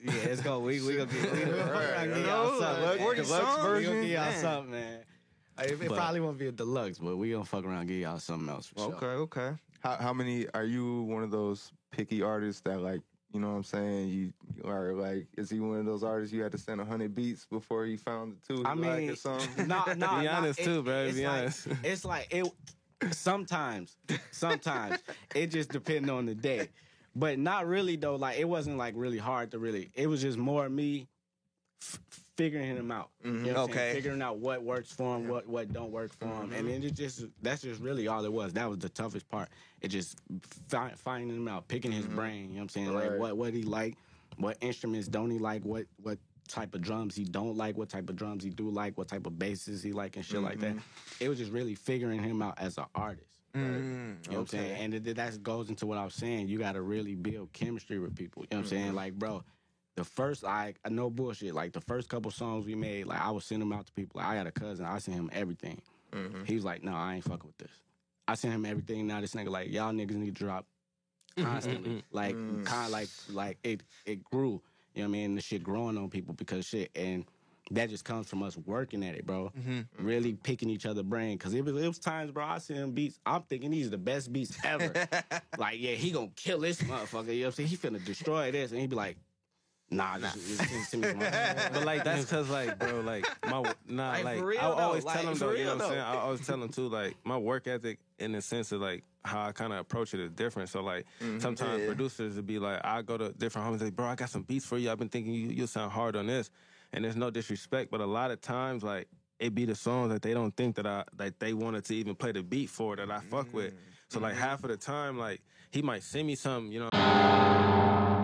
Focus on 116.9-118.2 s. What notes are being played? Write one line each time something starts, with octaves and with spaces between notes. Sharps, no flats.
G2 G#3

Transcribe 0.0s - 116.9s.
Yeah, it's going. We we gonna get we gonna, Right, get you y'all know, something. like, man. 40 Deluxe songs, version. We gonna man. get y'all something, man. It, it But- probably won't be a deluxe, but we gonna fuck around and get y'all something else for sure. Okay, okay. How how many are you one of those picky artists that like you know what I'm saying? You you are like is he one of those artists you had to send hundred beats before he found the two he I mean, like or something? no, no, Be no, honest it- too, bro, It's be like, honest. It's like it. Sometimes, sometimes it just depends on the day, but not really though. Like it wasn't like really hard to really. It was just more me f- figuring him out. You know what I'm mm-hmm. saying? Okay. figuring out what works for him, what what don't work for him, and then it just that's just really all it was. That was the toughest part. It just fi- finding him out, picking his mm-hmm. brain. You know what I'm saying? Right. Like what what he like, what instruments don't he like, what what type of drums he don't like, what type of drums he do like, what type of basses he like, and shit like that. It was just really figuring him out as an artist. You know what I'm saying? And it, that goes into what I was saying. You got to really build chemistry with people. You know what I'm saying? Like, bro, the first, like, no bullshit. Like, the first couple songs we made, like, I was sending them out to people. Like, I had a cousin. I sent him everything. Mm-hmm. He was like, no, I ain't fucking with this. I sent him everything. Now this nigga, like, y'all niggas need to drop mm-hmm, constantly. Mm-hmm, like, mm. kind of like, like it, it grew. You know what I mean? The shit growing on people because shit. And that just comes from us working at it, bro. Really picking each other brain. Cause it was, it was times, bro, I see him beats. I'm thinking these are the best beats ever. like, yeah, he gonna kill this motherfucker. You know what I'm saying? He finna destroy this. And he'd be like, nah, nah. But like that's because like bro, like my nah, Like, like, for real I though, always like, tell them though, you know real what I'm saying. I always tell them too, like my work ethic in the sense of like how I kind of approach it is different. So like mm-hmm. sometimes Yeah. producers would be like, I go to different homies, like bro, I got some beats for you. I've been thinking you you'll sound hard on this, and there's no disrespect, but a lot of times like. It be the songs that they don't think that I that they wanted to even play the beat for that I fuck with. Mm. So like half of the time, like he might send me something, you know what